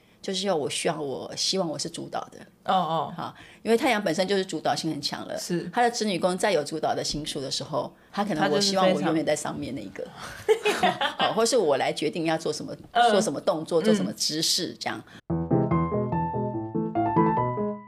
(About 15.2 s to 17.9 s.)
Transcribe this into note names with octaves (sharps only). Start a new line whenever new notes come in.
E2
C3 E3 G#3
E2 C6
B2 G#3
E2 A5
B2 G#3
A2
E3 A3
A2 F5
A5
E3 A3 B5
A5
B2 B5
G#3